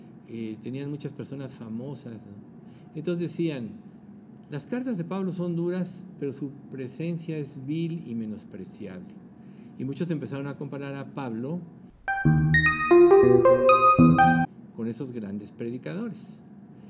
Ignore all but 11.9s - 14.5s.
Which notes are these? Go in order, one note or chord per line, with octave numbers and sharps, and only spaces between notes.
G5
D#2
A#6
D#6
F4
G4
B2
C5
D#6
E2
G5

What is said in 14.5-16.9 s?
con esos grandes predicadores.